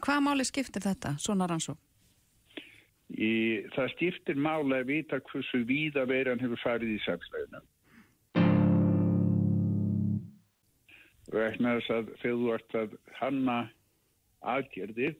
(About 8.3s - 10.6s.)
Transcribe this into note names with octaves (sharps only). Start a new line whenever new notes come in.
C#2 G#2 F3 D4 C5